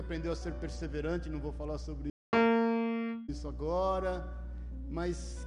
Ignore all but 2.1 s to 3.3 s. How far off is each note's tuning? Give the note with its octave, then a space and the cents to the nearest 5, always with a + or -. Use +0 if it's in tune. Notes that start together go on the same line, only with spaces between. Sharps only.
A#3 -30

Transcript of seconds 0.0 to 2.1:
aprendeu a ser perseverante, não vou falar sobre